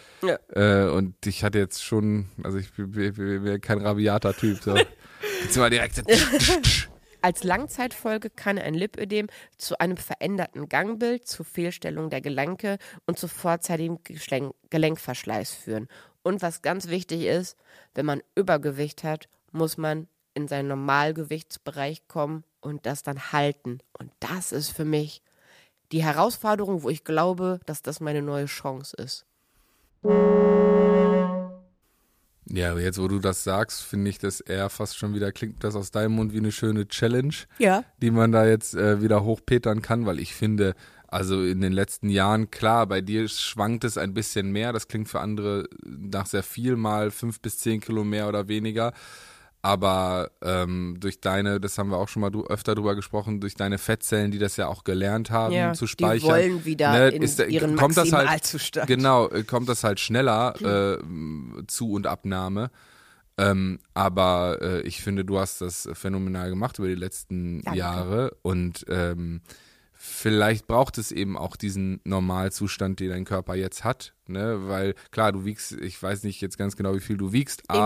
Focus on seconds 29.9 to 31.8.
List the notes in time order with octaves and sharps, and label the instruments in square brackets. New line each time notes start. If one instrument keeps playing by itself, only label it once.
[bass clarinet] F#3 [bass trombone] G#3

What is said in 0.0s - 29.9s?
Ja. Äh, und ich hatte jetzt schon, also ich bin, bin kein rabiater Typ. So. Jetzt mal direkt. Als Langzeitfolge kann ein Lipödem zu einem veränderten Gangbild, zu Fehlstellung der Gelenke und zu vorzeitigem Gelenkverschleiß führen. Und was ganz wichtig ist, wenn man Übergewicht hat, muss man in seinen Normalgewichtsbereich kommen, und das dann halten. Und das ist für mich die Herausforderung, wo ich glaube, dass das meine neue Chance ist.